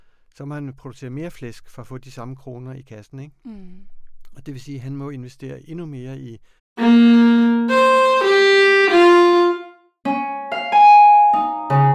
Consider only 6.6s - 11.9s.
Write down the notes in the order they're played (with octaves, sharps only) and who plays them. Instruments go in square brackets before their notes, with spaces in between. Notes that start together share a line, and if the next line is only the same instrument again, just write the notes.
[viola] A#3
C5
G4
F4
[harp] C#4
F5
G#5
D#4
C#3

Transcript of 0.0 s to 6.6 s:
så må han producere mere flæsk for at få de samme kroner i kassen. Ikke? Mm. Og det vil sige, at han må investere endnu mere i